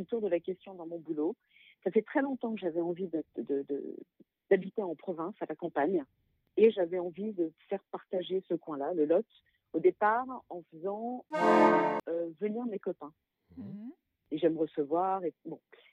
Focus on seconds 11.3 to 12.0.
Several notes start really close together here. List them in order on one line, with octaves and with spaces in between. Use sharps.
D#4 F3 D3 A3